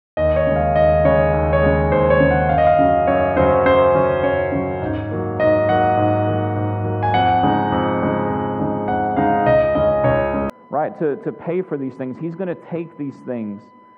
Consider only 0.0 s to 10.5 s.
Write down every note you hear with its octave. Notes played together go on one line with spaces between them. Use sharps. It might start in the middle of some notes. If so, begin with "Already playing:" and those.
D#2 D#5
C#5
C#3 G#3
F5
D#2 D#5
C#3 G#3 C#5
D#2
C#5
C#3 G#3
D#2 C5
C#5
C#3 G#3
F#5
F#2 F5
D#5
F5
C#3 F#3 C#4
F#2 C#5
C#3 F#3 C#4 C5
F#2 C5
C#3 F#3 C#4
F#2 C#5
C#3 F#3 C#4
G#2
F#3 A#3
G#2 D#5
F#3 A#3 F#5
G#2
F#3 A#3
G#2
F#3 A#3
G#5
F2 F#5
C#3 G#3 D#4
F2
C#3 G#3 D#4
F2
C#3 G#3 D#4
F2 F#5
C#3 G#3 D#4 F5
C#2 D#5
C#3 G#3 C#4 D#5
C#2 C#5
G#3 C#4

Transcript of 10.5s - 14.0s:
right? To, to pay for these things. He's going to take these things.